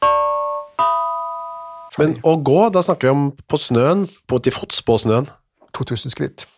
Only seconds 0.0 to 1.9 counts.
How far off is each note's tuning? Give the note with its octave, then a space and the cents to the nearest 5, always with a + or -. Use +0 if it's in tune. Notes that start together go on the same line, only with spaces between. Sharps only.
D5 +0 A5 +40 C#6 -20
E5 +35 B5 +0 D#6 +0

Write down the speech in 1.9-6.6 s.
Men å gå, da snakker vi om på snøen, på, til fots på snøen. 2000 skritt.